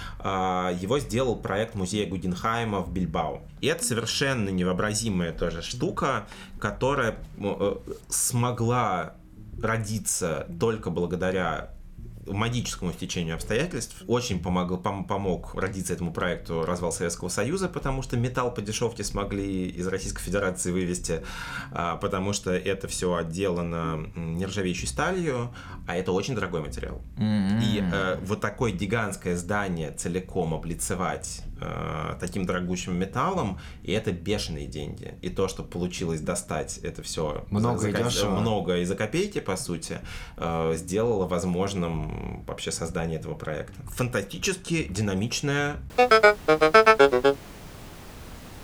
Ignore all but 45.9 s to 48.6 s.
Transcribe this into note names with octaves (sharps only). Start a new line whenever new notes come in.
B3
A3
G#3
D#3
D#3
A3
A3
C#3
B2
C#3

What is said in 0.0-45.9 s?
а, его сделал проект музея Гуденхайма в Бильбао. И это совершенно невообразимая тоже штука, которая э, смогла родиться только благодаря магическому стечению обстоятельств. Очень помог, пом, помог родиться этому проекту развал Советского Союза, потому что металл по дешевке смогли из Российской Федерации вывести, а, потому что это все отделано нержавеющей сталью, а это очень дорогой материал. Mm-hmm. И э, вот такое гигантское здание целиком облицевать э, таким дорогущим металлом, и это бешеные деньги. И то, что получилось достать это все много, за, за, много и за копейки, по сути, э, сделало возможным вообще создания этого проекта. Фантастически динамичная,